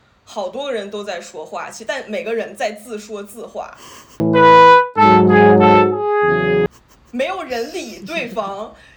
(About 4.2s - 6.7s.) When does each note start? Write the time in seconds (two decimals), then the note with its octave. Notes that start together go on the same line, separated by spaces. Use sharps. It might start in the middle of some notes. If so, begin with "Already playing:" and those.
Already playing: A2 E3
4.35 B4
4.97 G#2 F#3 A4
5.30 G#4
5.60 A4
5.93 G#4
6.23 E2 C#3 F#3